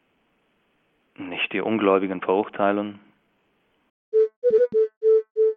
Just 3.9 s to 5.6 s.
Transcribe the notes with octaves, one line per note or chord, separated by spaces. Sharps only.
A4
B4
A4
B4
A4
A4
A4